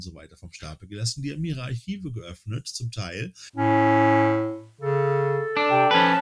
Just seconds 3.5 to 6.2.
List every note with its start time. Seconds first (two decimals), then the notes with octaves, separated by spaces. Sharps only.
3.56 A2 C#4
4.81 C#3 A4
5.57 D4 A5
5.70 C3 G5
5.91 F3 C#4 B4 A5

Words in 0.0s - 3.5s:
so weiter vom Stapel gelassen. Die haben ihre Archive geöffnet, zum Teil,